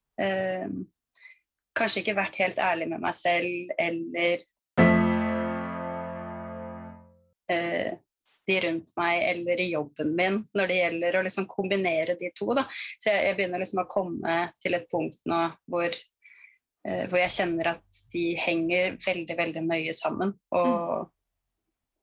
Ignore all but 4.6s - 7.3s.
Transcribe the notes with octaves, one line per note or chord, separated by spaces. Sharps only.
F2 F3 A3 E5 B6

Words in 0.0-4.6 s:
eh, kanskje ikke vært helt ærlig med meg selv eller